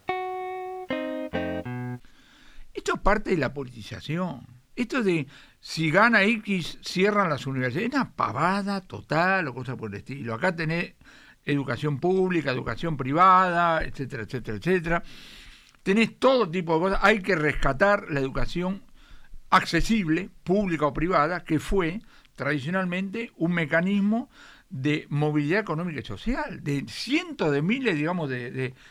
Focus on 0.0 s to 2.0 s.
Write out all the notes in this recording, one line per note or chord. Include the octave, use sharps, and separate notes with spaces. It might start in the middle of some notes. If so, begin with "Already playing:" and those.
F#4
C4 D#4
F2 A3 C4 D4 D#4
B2